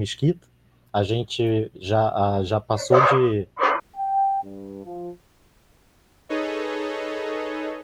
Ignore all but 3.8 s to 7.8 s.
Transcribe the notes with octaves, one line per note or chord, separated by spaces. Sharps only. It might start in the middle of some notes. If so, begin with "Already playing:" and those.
G5
G2
F3
D#4 G#4 A4 B4 C#5 D#5